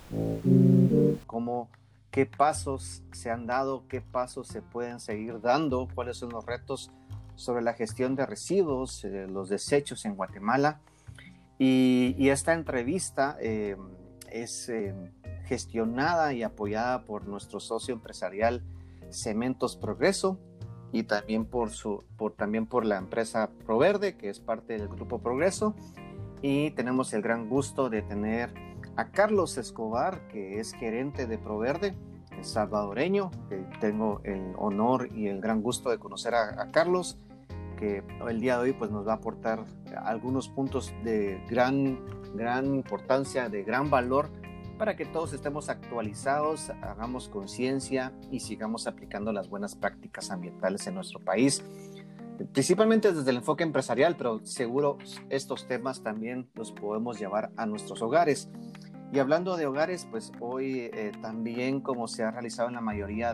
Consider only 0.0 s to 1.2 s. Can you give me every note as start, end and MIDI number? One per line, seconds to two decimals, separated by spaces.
0.11 0.33 33
0.45 0.87 48
0.45 0.87 54
0.89 1.09 50
0.89 1.09 54
0.89 1.09 55
0.89 1.09 58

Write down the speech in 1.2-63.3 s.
cómo, qué pasos se han dado, qué pasos se pueden seguir dando, cuáles son los retos sobre la gestión de residuos, eh, los desechos en Guatemala. Y, esta entrevista eh, es eh, gestionada y apoyada por nuestro socio empresarial Cementos Progreso, y también por, su, por, también por la empresa Proverde, que es parte del Grupo Progreso. Y tenemos el gran gusto de tener a Carlos Escobar, que es gerente de Proverde, salvadoreño, que tengo el honor y el gran gusto de conocer a, Carlos, que el día de hoy pues, nos va a aportar algunos puntos de gran, gran importancia, de gran valor para que todos estemos actualizados, hagamos conciencia y sigamos aplicando las buenas prácticas ambientales en nuestro país, principalmente desde el enfoque empresarial, pero seguro estos temas también los podemos llevar a nuestros hogares. Y hablando de hogares, pues hoy eh, también como se ha realizado en la mayoría